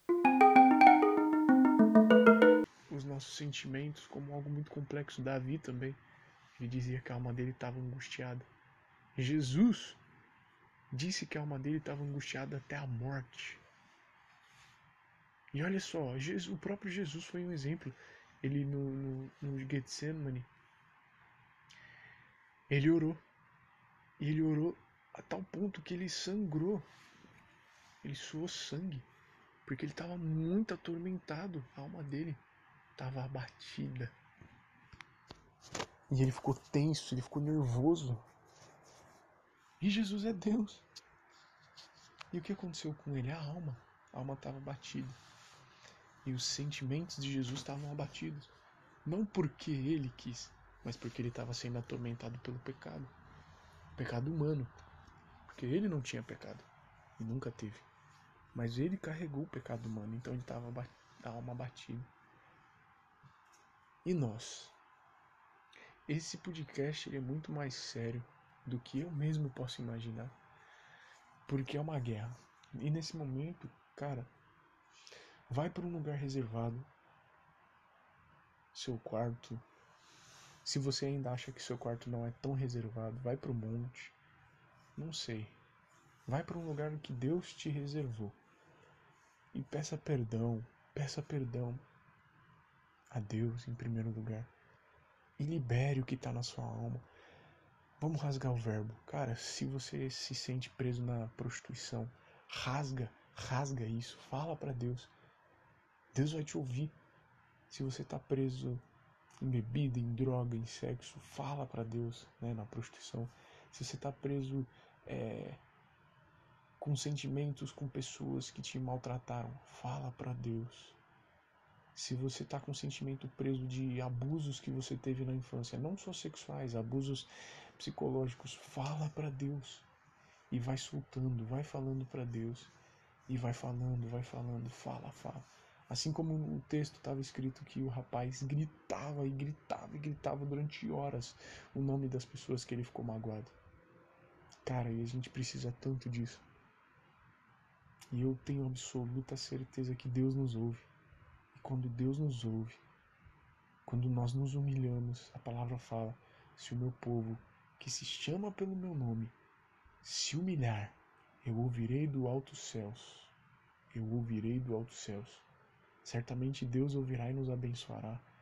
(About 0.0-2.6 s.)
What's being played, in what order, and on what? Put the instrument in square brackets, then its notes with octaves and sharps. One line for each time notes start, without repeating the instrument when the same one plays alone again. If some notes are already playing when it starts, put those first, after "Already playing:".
[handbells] F4
C4 G#5
G#4 G5
C4 G5
D#4
G5
D#4 F#5
G#4
D#4
D#4
C4
D#4
A3
A3
A3 B4
A3 A#4
D#4 B4